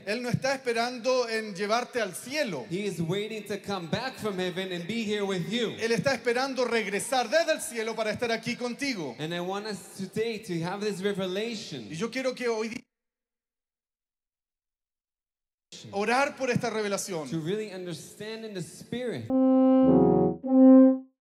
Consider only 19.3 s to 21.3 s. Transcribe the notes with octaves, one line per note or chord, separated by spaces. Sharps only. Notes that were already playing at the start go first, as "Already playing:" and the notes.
Already playing: C4
E2 C#3 F#3
C4